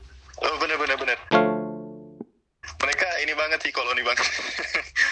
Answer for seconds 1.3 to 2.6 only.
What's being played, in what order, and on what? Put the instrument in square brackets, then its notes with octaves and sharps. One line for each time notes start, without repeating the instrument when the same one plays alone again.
[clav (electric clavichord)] D2 F3 A3 C#5 F5